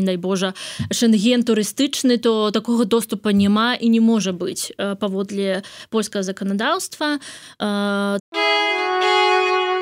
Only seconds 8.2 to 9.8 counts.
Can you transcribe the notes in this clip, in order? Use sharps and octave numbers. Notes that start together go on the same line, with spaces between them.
E4 G#4
F#4
G#4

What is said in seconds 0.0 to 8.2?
дай Божа шенген турыстычны то такого доступа няма і не можа быць э, паводле польскага заканадаўства. Э,